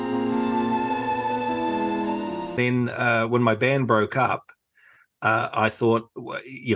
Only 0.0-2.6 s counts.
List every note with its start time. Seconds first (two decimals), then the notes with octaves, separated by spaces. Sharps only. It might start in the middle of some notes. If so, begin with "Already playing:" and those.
Already playing: A#2 C4 G#4 A#5
0.13 A#2
0.32 A#2 A5
0.52 A#2
0.71 A#2
0.90 B3
1.10 B3
1.30 B3
1.48 E4
1.68 G#3
1.88 B3
2.07 D4 A#5
2.27 F3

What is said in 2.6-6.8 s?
then uh, when my band broke up, uh, I thought, you